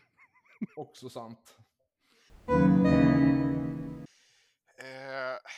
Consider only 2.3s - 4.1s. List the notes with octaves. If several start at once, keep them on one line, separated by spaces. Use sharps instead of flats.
D#2 C#3 F#3 B4
D#2 C#3 E3 D#5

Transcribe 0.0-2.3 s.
Också sant.